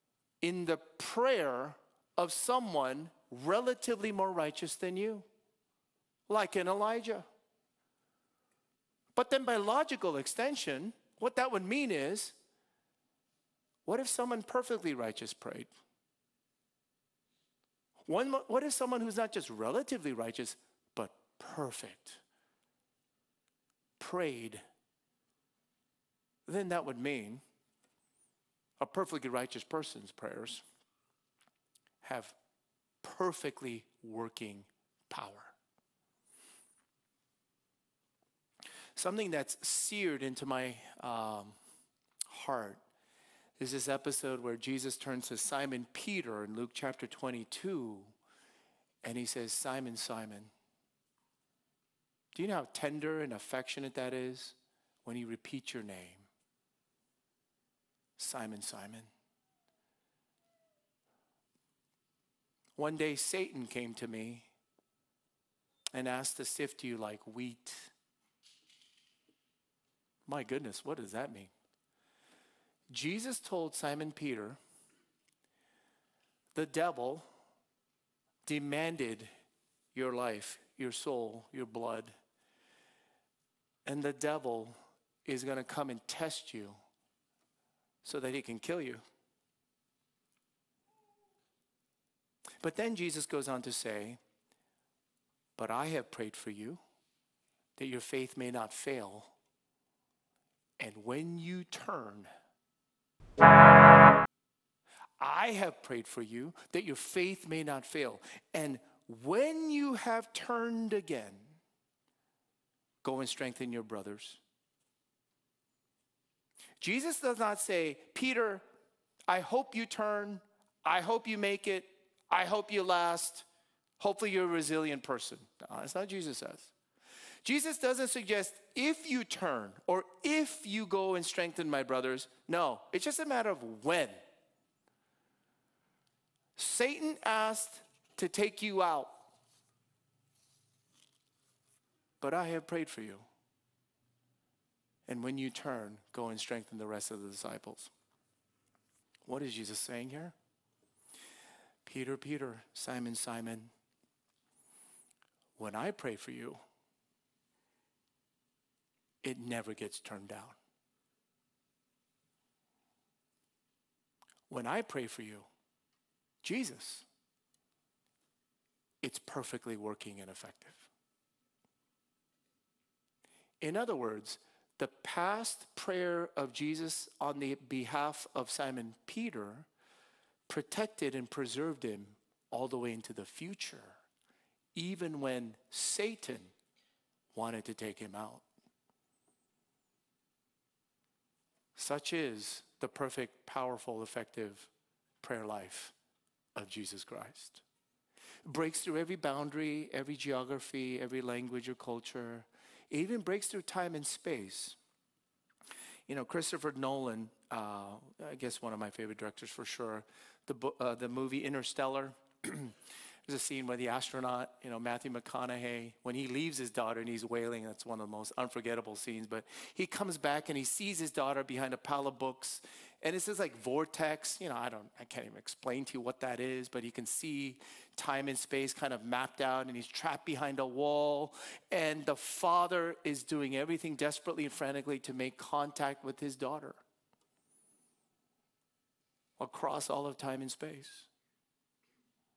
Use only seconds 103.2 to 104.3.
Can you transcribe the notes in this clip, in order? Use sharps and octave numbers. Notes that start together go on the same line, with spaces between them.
F#2 C#3 E3 G#3